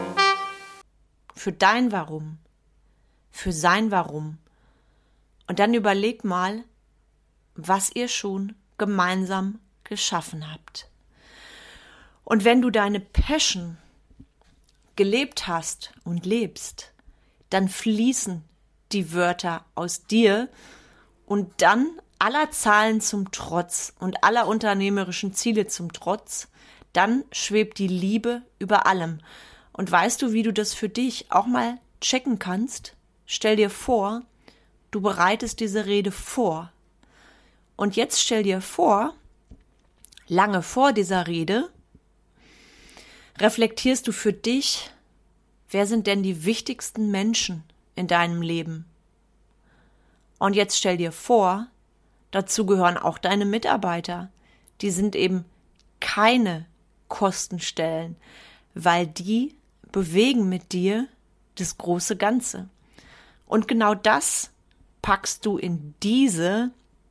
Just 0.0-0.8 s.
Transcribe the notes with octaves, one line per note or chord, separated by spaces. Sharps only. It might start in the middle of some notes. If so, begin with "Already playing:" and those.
Already playing: F#2 F3
G4